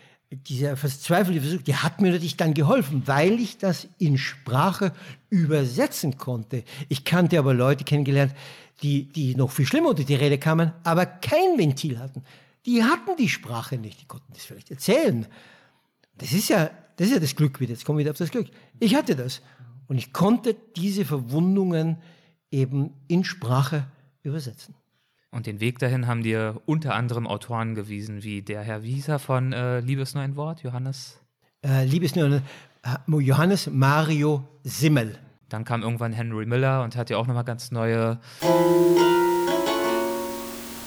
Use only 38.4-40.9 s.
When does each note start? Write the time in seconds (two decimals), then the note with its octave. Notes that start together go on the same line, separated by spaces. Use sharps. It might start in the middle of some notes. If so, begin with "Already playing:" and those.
38.42 E3 F3 E4
38.97 A#4 B4 F5
39.47 C#4 E4
39.66 A3 C#4 F4 F#5
39.84 A#3 F#4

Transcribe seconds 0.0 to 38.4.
dieser verzweifelte Versuch, der hat mir natürlich dann geholfen, weil ich das in Sprache übersetzen konnte. Ich kannte aber Leute kennengelernt, die, die noch viel schlimmer unter die Rede kamen, aber kein Ventil hatten. Die hatten die Sprache nicht, die konnten das vielleicht erzählen. Das ist ja, das ist ja das Glück wieder. Jetzt kommen wir wieder auf das Glück. Ich hatte das. Und ich konnte diese Verwundungen eben in Sprache übersetzen. Und den Weg dahin haben dir unter anderem Autoren gewiesen, wie der Herr Wieser von äh, Liebes nur ein Wort, Johannes? Äh, Liebes nur ein äh, Johannes Mario Simmel. Dann kam irgendwann Henry Miller und hat ja auch nochmal ganz neue